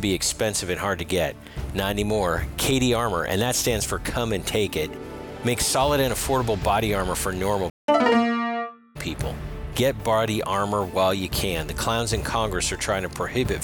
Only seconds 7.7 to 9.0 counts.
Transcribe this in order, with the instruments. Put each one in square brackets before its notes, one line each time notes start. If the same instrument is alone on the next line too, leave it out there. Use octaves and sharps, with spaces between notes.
[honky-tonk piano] D4
E5
B3
A#4
A#3